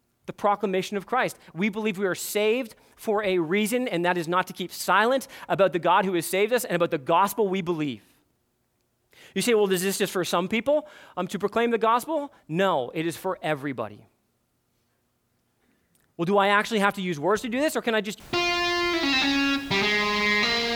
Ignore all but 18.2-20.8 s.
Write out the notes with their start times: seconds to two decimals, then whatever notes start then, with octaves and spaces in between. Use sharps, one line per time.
18.34 F4
18.93 E4
19.03 C#4
19.13 C4
19.22 C#4
19.71 G3
19.83 G#3
20.43 A#3